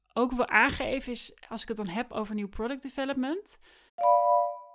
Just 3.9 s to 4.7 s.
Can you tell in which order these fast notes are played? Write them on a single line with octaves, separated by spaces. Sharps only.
F5 D5 B5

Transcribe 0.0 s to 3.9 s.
ook wil aangeven is, als ik het dan heb over nieuw product development,